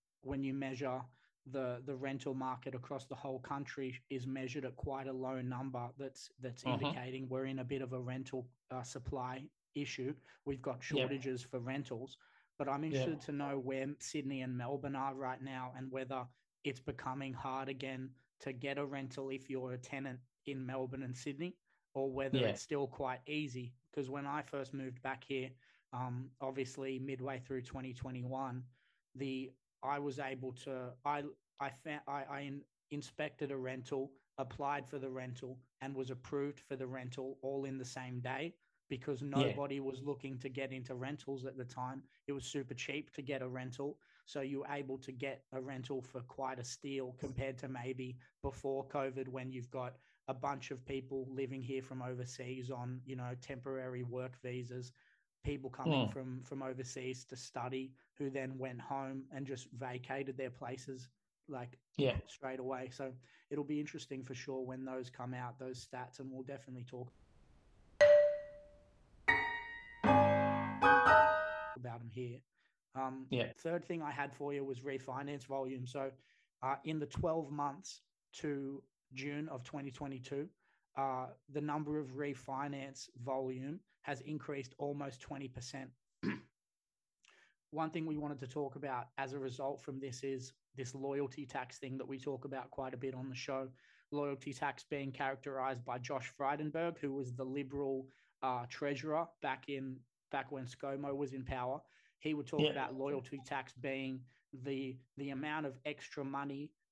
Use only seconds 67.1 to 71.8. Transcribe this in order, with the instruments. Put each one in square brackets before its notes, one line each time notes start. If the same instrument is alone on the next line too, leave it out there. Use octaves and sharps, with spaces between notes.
[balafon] D5
[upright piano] A#5 A#6 B6 C#7
G#1 C4 D5 G#5
B4 G#5 C#6 D#6 F#6 G6
D#5 A5 A#5 D#6 E6 F#6